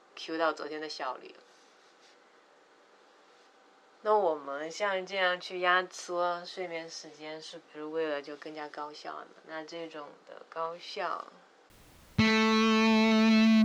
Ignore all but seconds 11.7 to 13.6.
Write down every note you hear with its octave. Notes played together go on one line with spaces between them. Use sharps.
A3